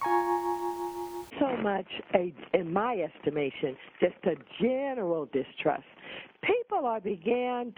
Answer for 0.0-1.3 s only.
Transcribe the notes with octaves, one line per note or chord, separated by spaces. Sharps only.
F4 G#5 A#5 C#6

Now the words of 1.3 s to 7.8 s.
so much a, in my estimation, just a general distrust. People are beginning